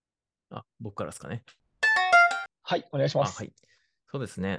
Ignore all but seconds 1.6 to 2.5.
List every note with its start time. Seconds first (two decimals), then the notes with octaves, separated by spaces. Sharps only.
1.83 A5
1.96 F#4
2.13 F5
2.31 G5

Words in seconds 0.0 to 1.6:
あ、僕からですかね。